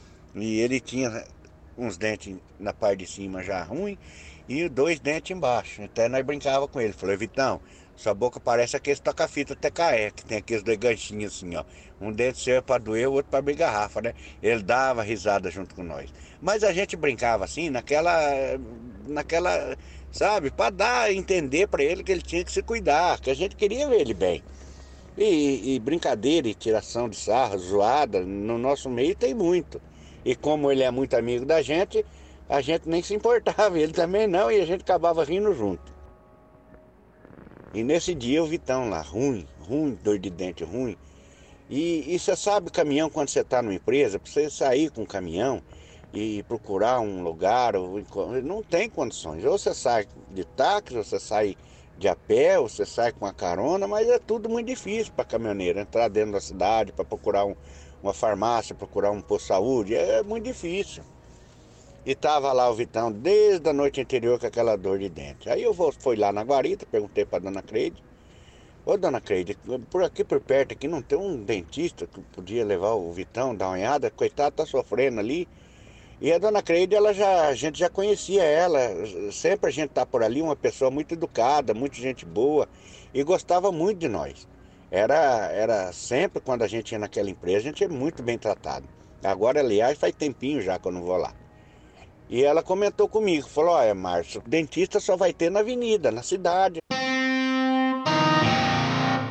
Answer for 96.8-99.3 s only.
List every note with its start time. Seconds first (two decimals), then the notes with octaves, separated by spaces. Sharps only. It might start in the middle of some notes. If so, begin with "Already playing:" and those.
96.91 C4
98.06 E2 D#4
98.42 A#2 C4